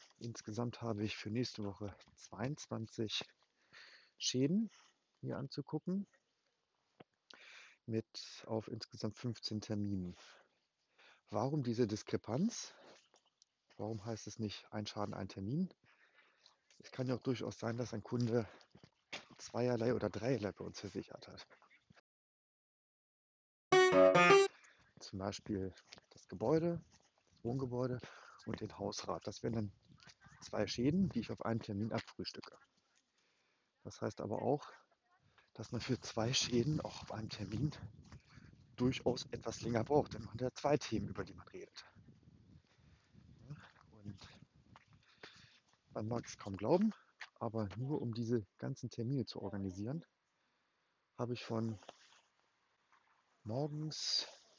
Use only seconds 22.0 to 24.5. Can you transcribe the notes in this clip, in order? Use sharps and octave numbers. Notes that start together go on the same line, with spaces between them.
F#4
F#2
F3
G4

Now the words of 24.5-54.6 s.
zum Beispiel das Gebäude, das Wohngebäude und den Hausrat. Das wären dann zwei Schäden, die ich auf einen Termin abfrühstücke. Das heißt aber auch, dass man für zwei Schäden auch auf einem Termin durchaus etwas länger braucht, denn man hat ja zwei Themen, über die man redet. Und man mag es kaum glauben, aber nur um diese ganzen Termine zu organisieren, habe ich von morgens